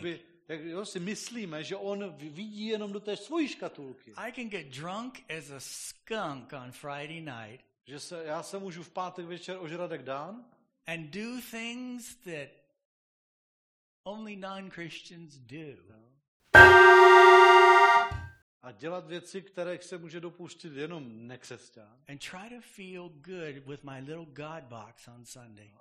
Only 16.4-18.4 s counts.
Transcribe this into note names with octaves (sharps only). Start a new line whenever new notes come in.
F#4 G4 F5 A#5 G6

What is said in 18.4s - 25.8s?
A dělat věci, které se může dopustit jenom nekřesťan. And try to feel good with my little God box on Sunday.